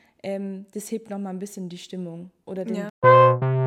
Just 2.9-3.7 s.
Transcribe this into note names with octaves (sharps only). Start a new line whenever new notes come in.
B2 C5
C3